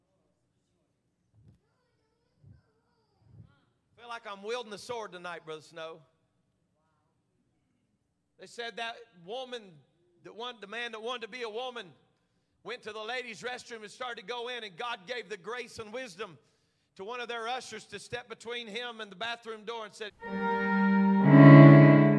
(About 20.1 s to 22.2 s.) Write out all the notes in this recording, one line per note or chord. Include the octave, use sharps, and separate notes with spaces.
G3 A#4
D3 G#3 C#4 E4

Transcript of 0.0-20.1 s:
I feel like I'm wielding the sword tonight, Brother Snow. They said that woman, that one, the man that wanted to be a woman, went to the ladies' restroom and started to go in, and God gave the grace and wisdom to one of their ushers to step between him and the bathroom door and said,